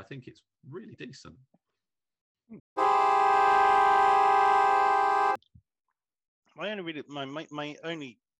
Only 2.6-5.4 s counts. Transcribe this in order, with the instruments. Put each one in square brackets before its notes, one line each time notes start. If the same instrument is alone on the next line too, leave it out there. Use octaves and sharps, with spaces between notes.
[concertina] E4 G4 G#4 C5